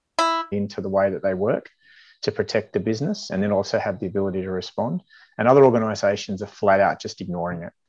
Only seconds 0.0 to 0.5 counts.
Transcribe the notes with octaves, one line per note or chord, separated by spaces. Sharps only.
E4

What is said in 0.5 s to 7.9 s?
into the way that they work to protect the business, and then also have the ability to respond. And other organisations are flat out just ignoring it,